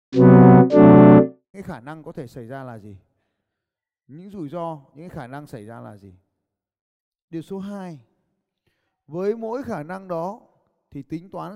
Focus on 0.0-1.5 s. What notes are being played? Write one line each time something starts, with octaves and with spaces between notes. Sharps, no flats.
C3 F#3 B3
C3 F#3 A3 D4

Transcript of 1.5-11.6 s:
cái khả năng có thể xảy ra là gì? Những rủi ro, những cái khả năng xảy ra là gì? Điều số 2 với mỗi khả năng đó thì tính toán